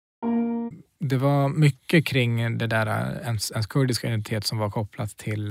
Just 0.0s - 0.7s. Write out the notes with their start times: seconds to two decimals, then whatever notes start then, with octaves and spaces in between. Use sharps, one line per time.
0.22 A#3 A#4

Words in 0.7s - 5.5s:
det var mycket kring det där, eh, ens, ens kurdiska identitet som var kopplat till